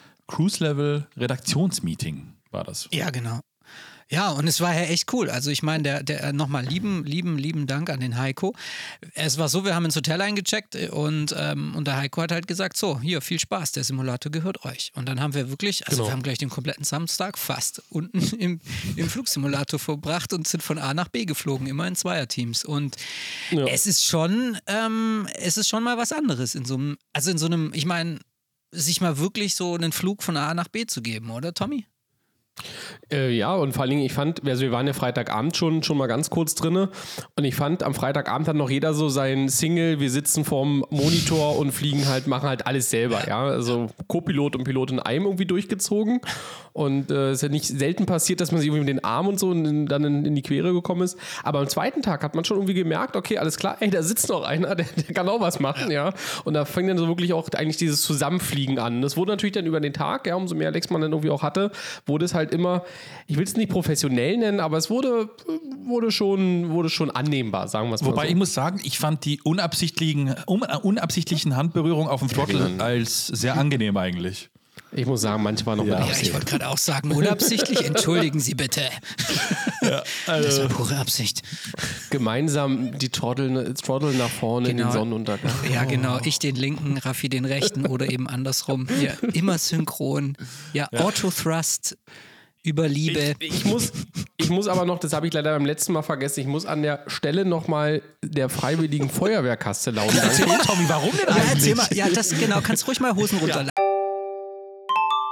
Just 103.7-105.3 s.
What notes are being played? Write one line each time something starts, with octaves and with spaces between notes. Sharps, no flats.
G4 D5 G5
C6
A5
D6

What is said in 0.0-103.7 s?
Cruise-Level-Redaktionsmeeting war das. Ja, genau. Ja, und es war ja echt cool. Also ich meine, der, der nochmal lieben, lieben, lieben Dank an den Heiko. Es war so, wir haben ins Hotel eingecheckt und, ähm, und der Heiko hat halt gesagt, so, hier, viel Spaß, der Simulator gehört euch. Und dann haben wir wirklich, also Genau. wir haben gleich den kompletten Samstag fast unten im, im Flugsimulator verbracht und sind von A nach B geflogen, immer in Zweierteams. Und Ja. es ist schon, ähm, es ist schon mal was anderes in so einem, also in so einem, ich meine, sich mal wirklich so einen Flug von A nach B zu geben, oder Tommy? Äh, ja, und vor allen Dingen, ich fand, also wir waren ja Freitagabend schon, schon mal ganz kurz drinne und ich fand, am Freitagabend hat noch jeder so sein Single, wir sitzen vorm Monitor und fliegen halt, machen halt alles selber, ja. Also Co-Pilot und Pilot in einem irgendwie durchgezogen und äh, es ist ja nicht selten passiert, dass man sich irgendwie mit den Armen und so in, dann in, in die Quere gekommen ist. Aber am zweiten Tag hat man schon irgendwie gemerkt, okay, alles klar, ey, da sitzt noch einer, der, der kann auch was machen, ja. Und da fängt dann so wirklich auch eigentlich dieses Zusammenfliegen an. Das wurde natürlich dann über den Tag, ja, umso mehr Lecks man dann irgendwie auch hatte, wurde es halt halt immer, ich will es nicht professionell nennen, aber es wurde, wurde, schon, wurde schon annehmbar, sagen wir es mal Wobei so. ich muss sagen, ich fand die unabsichtlichen, un, unabsichtlichen Handberührungen auf dem Throttle als sehr angenehm eigentlich. Ich muss sagen, manche waren noch Ja. mit Ja, ich wollte gerade auch sagen, unabsichtlich, entschuldigen Sie bitte. das war pure Absicht. Gemeinsam die Trottel, Trottel nach vorne in Genau. den Sonnenuntergang. Ja, genau. Ich den linken, Raffi den rechten oder eben andersrum. Ja, immer synchron. Ja, Autothrust über Liebe. Ich, ich, muss, ich muss aber noch, das habe ich leider beim letzten Mal vergessen, ich muss an der Stelle nochmal der Freiwilligen Feuerwehrkasse lauten. Erzähl mal, Tommy, warum denn ja, eigentlich? erzähl mal. Ja, das genau. Kannst ruhig mal Hosen runterlassen.